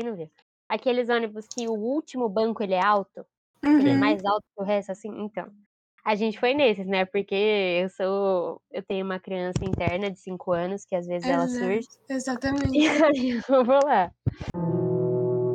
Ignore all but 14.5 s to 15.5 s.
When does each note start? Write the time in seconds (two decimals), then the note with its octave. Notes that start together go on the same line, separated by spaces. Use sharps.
14.54 F3
14.58 B2 E3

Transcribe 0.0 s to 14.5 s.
não viu. Aqueles ônibus que o último banco ele é alto, ele é Uhum. mais alto que o resto, assim. Então. A gente foi nesses, né? Porque eu sou. Eu tenho uma criança interna de 5 anos, que às vezes ela surge. Exatamente. E aí eu vou lá.